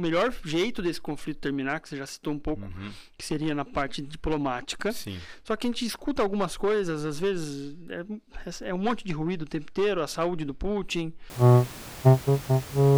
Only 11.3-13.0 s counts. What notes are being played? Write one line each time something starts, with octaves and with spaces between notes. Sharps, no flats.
B2
C3
C#3
C3
C#3